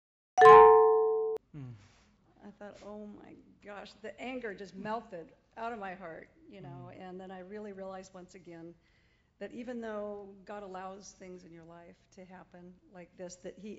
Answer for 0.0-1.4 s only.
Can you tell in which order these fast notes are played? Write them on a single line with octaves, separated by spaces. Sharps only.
F#5 A4 C6 G#5 A#5